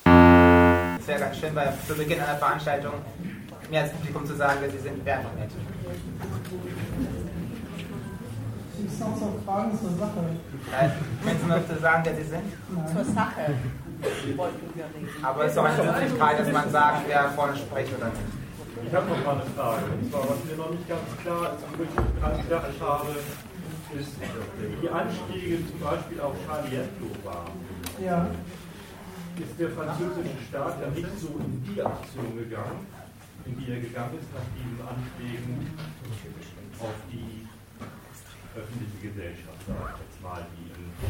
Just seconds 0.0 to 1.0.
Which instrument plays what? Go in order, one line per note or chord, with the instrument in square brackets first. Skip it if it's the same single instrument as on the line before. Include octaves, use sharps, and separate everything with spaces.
[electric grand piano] F2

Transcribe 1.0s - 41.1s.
Es wäre ganz schön, bei, zu Beginn einer Veranstaltung mir als Publikum zu sagen, wer Sie sind, wäre noch nett. Es noch so Fragen zur Sache? Nein. Können Sie mir bitte sagen, wer Sie sind? Nein. Zur Sache Aber es ist doch eine Möglichkeit, dass man sagt, wer vorne spricht oder nicht. Ich habe noch mal eine Frage. Und zwar, was mir noch nicht ganz klar ist, wo ich dran gedacht habe, ist, wie die Anstiege zum Beispiel auf Charlie Hebdo waren. Ja. Ist der französische Staat ja nicht so in die Aktion gegangen, in die er gegangen ist, nach diesen Anschlägen auf die öffentliche Gesellschaft, sage ich jetzt mal, die in